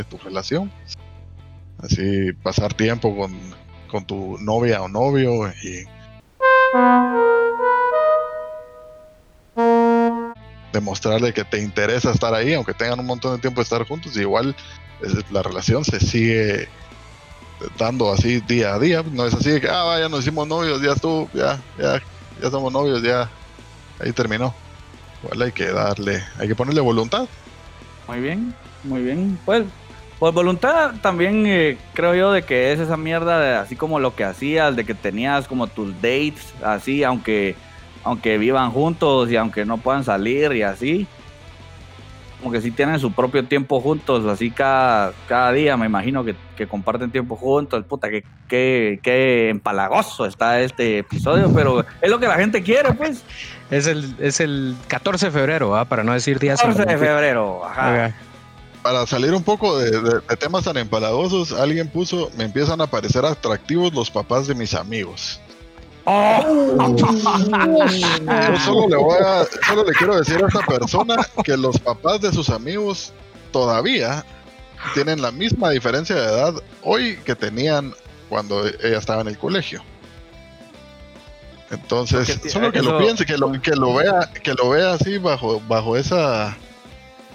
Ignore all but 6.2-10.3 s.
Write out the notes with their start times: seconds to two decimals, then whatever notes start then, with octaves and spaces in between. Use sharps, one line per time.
6.42 C5
6.74 B3
7.11 A#4
7.60 B4
7.92 D#5
9.58 A#3